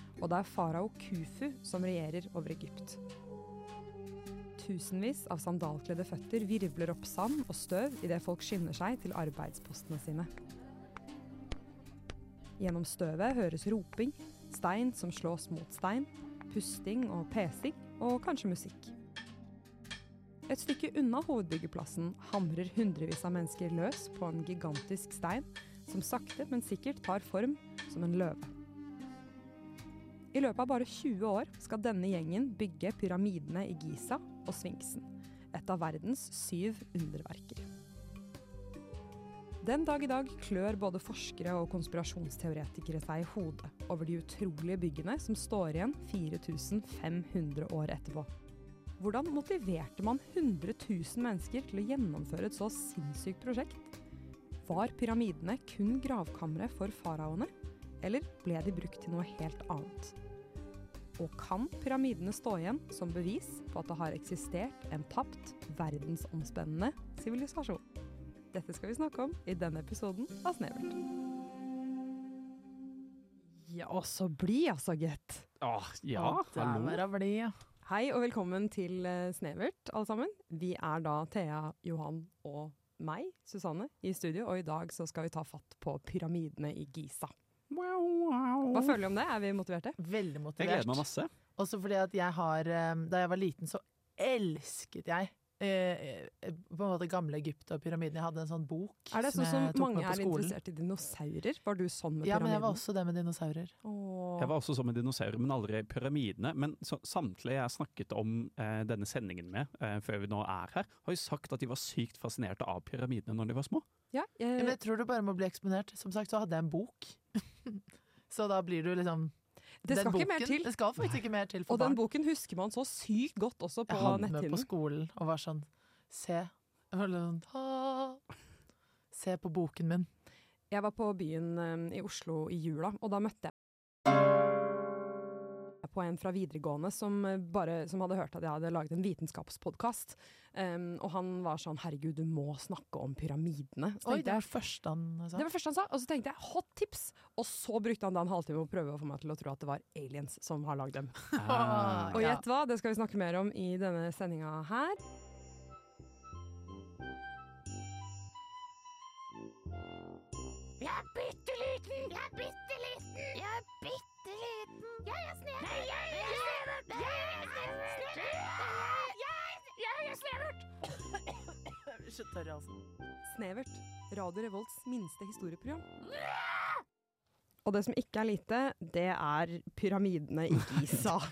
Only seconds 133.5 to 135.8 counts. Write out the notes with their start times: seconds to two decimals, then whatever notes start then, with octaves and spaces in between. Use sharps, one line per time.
134.05 C#3 G3 G#3 C4 F5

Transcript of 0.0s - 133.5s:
og det er farao Kufu som regjerer over Egypt. Tusenvis av sandalkledde føtter virvler opp sand og støv idet folk skynder seg til arbeidspostene sine. Gjennom støvet høres roping, stein som slås mot stein, pusting og pesing, og kanskje musikk. Et stykke unna hovedbyggeplassen hamrer hundrevis av mennesker løs på en gigantisk stein som sakte, men sikkert tar form som en løve. I løpet av bare 20 år skal denne gjengen bygge pyramidene i Giza og Sfinksen, et av verdens syv underverker. Den dag i dag klør både forskere og konspirasjonsteoretikere seg i hodet over de utrolige byggene som står igjen 4500 år etterpå. Hvordan motiverte man 100 000 mennesker til å gjennomføre et så sinnssykt prosjekt? Var pyramidene kun gravkamre for faraoene, eller ble de brukt til noe helt annet? Og kan pyramidene stå igjen som bevis på at det har eksistert en tapt, verdensomspennende sivilisasjon? Dette skal vi snakke om i denne episoden av Snevert. Ja, så blid altså, gitt. Åh, ja, Der hallo. Bli, ja. Hei og velkommen til eh, Snevert, alle sammen. Vi er da Thea, Johan og meg, Susanne, i studio, og i dag så skal vi ta fatt på pyramidene i Giza. Hva føler du om det? Er vi motiverte? Veldig motivert. Jeg gleder meg masse. Også fordi at jeg har eh, Da jeg var liten, så elsket jeg eh, eh, på en måte gamle Egypt og pyramiden. Jeg hadde en sånn bok Er det sånn jeg som tok mange med på er interessert i dinosaurer? Var du sånn med pyramiden? Ja, men jeg var også det med dinosaurer. Åh. Jeg var også sånn med dinosaurer, men aldri pyramidene. Men så, samtlige jeg har snakket om eh, denne sendingen med, eh, før vi nå er her, har jo sagt at de var sykt fascinerte av pyramidene når de var små. Ja, eh, men jeg tror du bare må bli eksponert. Som sagt så hadde jeg en bok. Så da blir du liksom det skal den ikke mer til. Det skal faktisk ikke mer til for Og den boken husker man så sykt godt også på Jeg hadde den med på skolen og var sånn Se. Jeg var sånn, Se på boken min. Jeg var på byen eh, i Oslo i jula, og da møtte